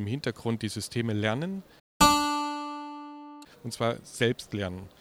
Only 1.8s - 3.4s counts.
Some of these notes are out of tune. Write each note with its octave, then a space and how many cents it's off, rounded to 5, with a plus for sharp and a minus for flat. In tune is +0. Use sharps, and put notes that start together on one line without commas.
D4 +0 D6 +0